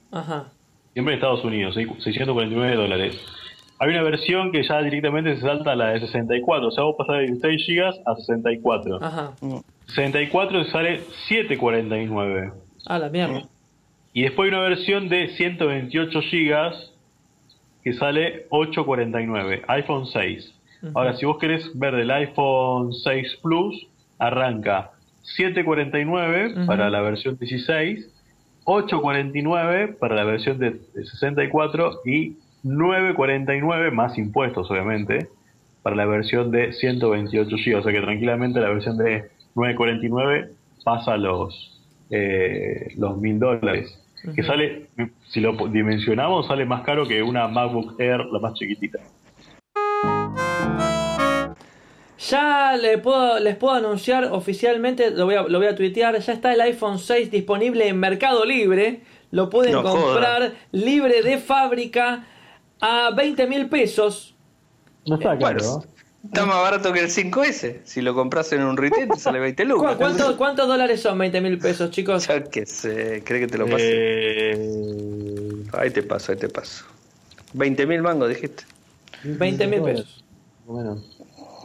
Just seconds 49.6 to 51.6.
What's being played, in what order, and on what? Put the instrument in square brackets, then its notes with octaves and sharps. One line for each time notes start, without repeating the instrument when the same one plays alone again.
[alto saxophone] G#4
[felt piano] G#1 A#5
[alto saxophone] F3 [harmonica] C5
[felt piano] D2 E3
[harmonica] E4 E5
[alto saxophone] C#4 [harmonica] C#5 D#5